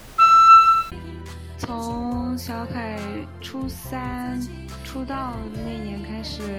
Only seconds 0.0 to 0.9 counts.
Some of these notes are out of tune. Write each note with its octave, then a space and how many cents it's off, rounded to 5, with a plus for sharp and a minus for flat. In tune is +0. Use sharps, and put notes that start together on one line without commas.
E6 +15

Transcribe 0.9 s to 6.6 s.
从小凯初三出道那年开始，